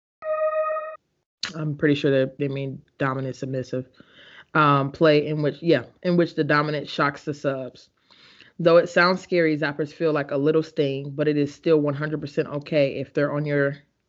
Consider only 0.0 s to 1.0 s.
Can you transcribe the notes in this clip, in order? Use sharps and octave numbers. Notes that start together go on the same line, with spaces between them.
D#5